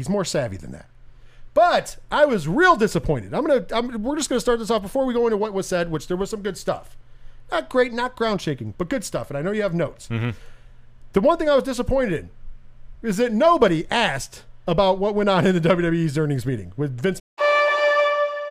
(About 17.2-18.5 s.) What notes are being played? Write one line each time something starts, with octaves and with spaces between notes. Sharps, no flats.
D5
D5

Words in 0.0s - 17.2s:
He's more savvy than that. But I was real disappointed. I'm gonna. I'm, we're just gonna start this off before we go into what was said, which there was some good stuff. Not great, not ground shaking, but good stuff. And I know you have notes. Mm-hmm. The one thing I was disappointed in is that nobody asked about what went on in the WWE's earnings meeting with Vince